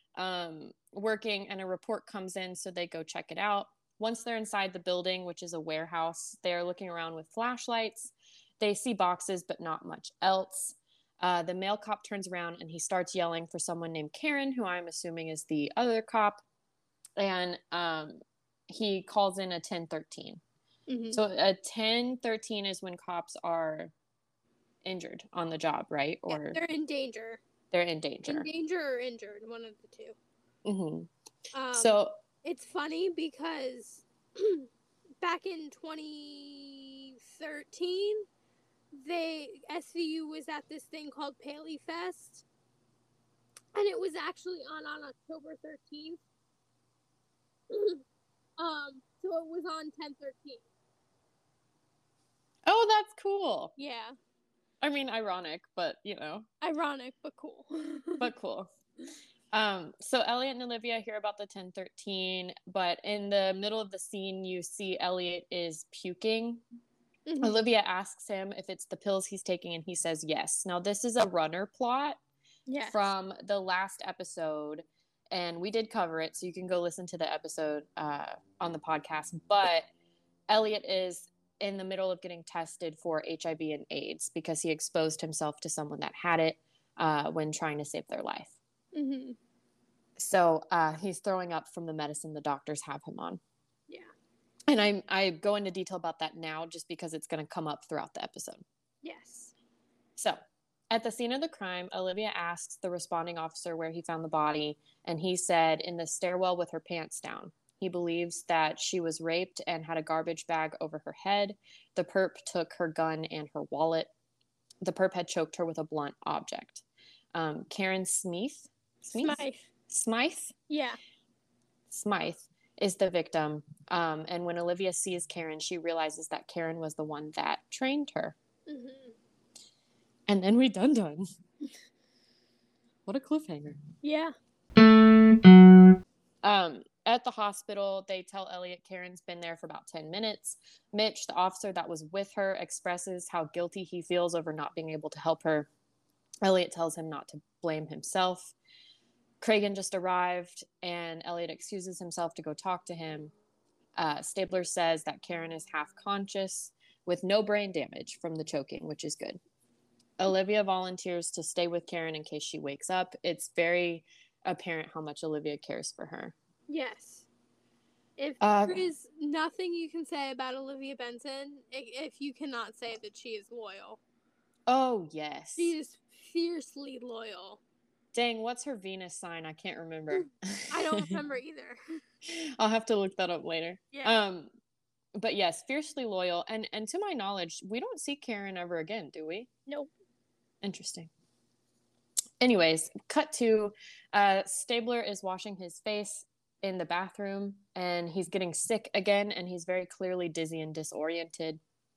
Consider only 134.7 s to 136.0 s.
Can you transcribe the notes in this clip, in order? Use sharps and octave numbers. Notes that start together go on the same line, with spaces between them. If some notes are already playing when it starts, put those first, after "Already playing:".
A3
F#3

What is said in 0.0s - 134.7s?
um, working, and a report comes in, so they go check it out. Once they're inside the building, which is a warehouse, they're looking around with flashlights. They see boxes, but not much else. Uh, the male cop turns around and he starts yelling for someone named Karen, who I'm assuming is the other cop. And um, he calls in a 1013. Mhm. So a 1013 is when cops are injured on the job, right? Yeah, Or they're in danger. they're in danger. In danger or injured, one of the two. hmm Um, so, it's funny because back in 2013, they SVU was at this thing called Paley Fest, and it was actually on on October 13th. um, so it was on 1013. oh, that's cool. Yeah, I mean, ironic, but you know, ironic but cool. but cool. Um, so Elliot and Olivia hear about the 1013, but in the middle of the scene, you see Elliot is puking. Mhm. Olivia asks him if it's the pills he's taking, and he says yes. Now, this is a runner plot Yes. from the last episode, and we did cover it, so you can go listen to the episode uh, on the podcast. But Elliot is in the middle of getting tested for HIV and AIDS because he exposed himself to someone that had it uh, when trying to save their life. Hmm So uh, he's throwing up from the medicine the doctors have him on. Yeah. And I'm, I go into detail about that now just because it's going to come up throughout the episode. Yes. So, at the scene of the crime, Olivia asks the responding officer where he found the body, and he said in the stairwell with her pants down. He believes that she was raped and had a garbage bag over her head. The perp took her gun and her wallet. The perp had choked her with a blunt object. Um, Karen Smith, Smith, Smythe. Smythe, Yeah. Smythe is the victim. Um, and when Olivia sees Karen, she realizes that Karen was the one that trained her. hmm And then we done done. what a cliffhanger. Yeah.